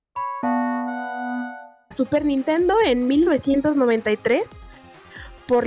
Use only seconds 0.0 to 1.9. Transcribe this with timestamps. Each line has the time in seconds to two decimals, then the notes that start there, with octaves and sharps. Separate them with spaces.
0.16 C#5 B5
0.43 B3 F#4 D5 F5 A5
0.87 F#5